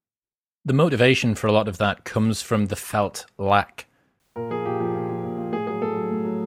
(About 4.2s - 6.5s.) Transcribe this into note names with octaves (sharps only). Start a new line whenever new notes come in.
A#2 A#4
F3 G#4
A#2 G4
F3
A#2
F3
A#2
F3
A2 G#4
F#3 G#4
A2 A4
F#3
A2
F#3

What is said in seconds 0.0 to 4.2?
The motivation for a lot of that comes from the felt lack,